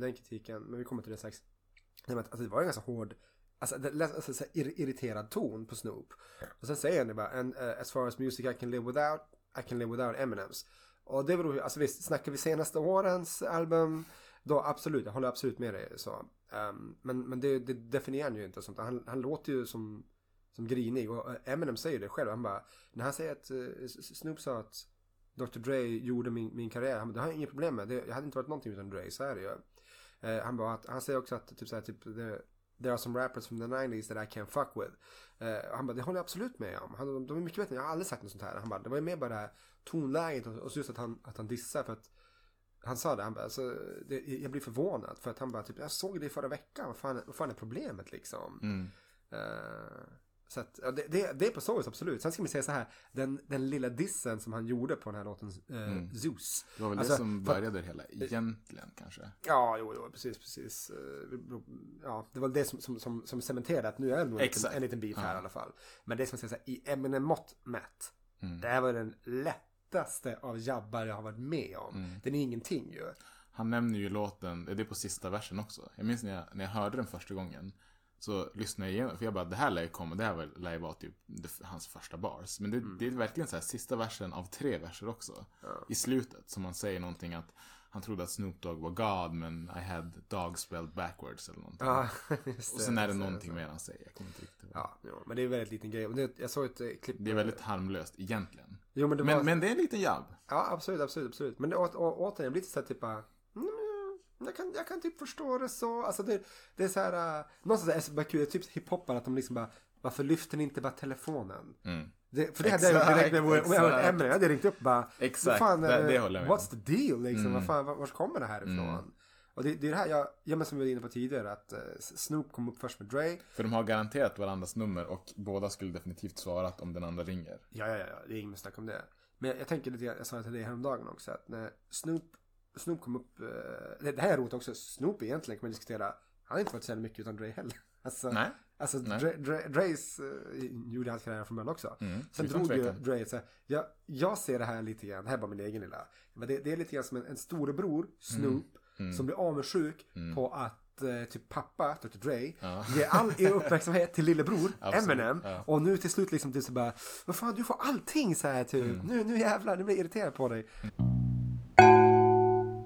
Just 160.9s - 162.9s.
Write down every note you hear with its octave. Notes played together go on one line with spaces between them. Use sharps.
B1
A2 F#4 F#5 A5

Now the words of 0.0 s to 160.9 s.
i den kritiken, men vi kommer till det strax. Nej, men alltså, det var en ganska hård, alltså, det lät, alltså så irriterad ton på Snoop. Och sen säger han det bara, and, uh, as far as music I can live without, I can live without Eminems. Och det beror ju, alltså visst, snackar vi senaste årens album, då absolut, jag håller absolut med dig så. Um, men men det, det definierar han ju inte sånt. Han, han låter ju som, som grinig och eh, Eminem säger det själv. Han bara, när han säger att uh, Snoop sa att Dr. Dre gjorde min, min karriär. Han bara, det har jag inget problem med. Det, jag hade inte varit någonting utan Dre, så är det ju. Uh, han bara, att, han säger också att typ såhär, typ, det, there are some rappers from the 90s that I can't fuck with. Eh, han bara, det håller jag absolut med om. Han, de, de är mycket bättre, jag har aldrig sagt något sånt här. Han bara, det var ju mer bara det här tonläget och, och just att han, att han dissar för att han sa det, han bara, alltså, det, jag blir förvånad för att han bara, typ, jag såg det förra veckan, vad fan, vad fan är problemet liksom? Mm. Eh, så att, ja, det, det, det är på så vis absolut. Sen ska man säga så här, den, den lilla dissen som han gjorde på den här låten, eh, Zeus. Det var väl Alltså, det som började det hela, egentligen kanske. Ja, jo, jo, precis, precis. Eh, Ja, det var det som, som, som, som cementerade att nu är det nog en en liten beef här Ja. i alla fall. Men det som jag här, i Eminem-mått mätt, Mm. det här var den lättaste av jabbar jag har varit med om. Mm. Den är ingenting ju. Han nämner ju låten, det är på sista versen också. Jag minns när jag, när jag hörde den första gången. Så lyssnade jag igenom, för jag bara, det här lär ju komma, det här lär ju vara typ det, hans första bars. Men det, Mm. det är verkligen så här sista versen av tre verser också. I slutet, som man säger någonting att han trodde att Snoop Dogg var God, men I had dog spelled backwards eller någonting. Ja, just Och sen är det någonting mer han säger, jag kommer inte riktigt ihåg. Ja, jo, men det är en väldigt liten grej. Det, jag såg ett eh, klipp. Det är väldigt harmlöst egentligen. Jo, men det var... Men, men det är en liten jabb. Ja, absolut, absolut, absolut. Men det, å, å, återigen, lite så här typ jag kan, jag kan typ förstå det så. Alltså det, det är så här, uh, någonstans är det kul, typ hiphoppare att de liksom bara, varför lyfter ni inte bara telefonen? Mm. Det, för det hade jag direkt med vår- om jag hade. Eminem. Jag hade ringt upp bara. Exakt, fan, det- eh, det håller jag med What's the deal liksom? Vad fan, var, var kommer det här ifrån? Mm. Och det, det är det här jag, ja men som vi var inne på tidigare, att eh, Snoop kom upp först med Dre. För de har garanterat varandras nummer och båda skulle definitivt svarat om den andra ringer. Ja, ja, ja, det är inget snack om det. Men jag, jag tänker lite jag sa det till dig häromdagen också, att när Snoop, Snoop kom upp, eh, det, här är roligt också, Snoop egentligen kan man diskutera, han har inte varit så mycket utan Dre heller. Alltså, Nej. Alltså Nej. Dre, Dre, Dre's uh, gjorde hans karriär från början också. Mm, Sen drog ju. Dre så här, jag, jag ser det här lite grann, det här är bara min egen lilla. Men det, det är lite grann som en, en storebror, Snoop, Mm. som blir avundsjuk på att typ pappa, Dr Dre, Ja. ger all er uppmärksamhet till lillebror, Eminem. ja. Och nu till slut liksom typ så bara, vad fan du får allting så här typ. Mm. Nu, nu jävlar, nu blir jag irriterad på dig.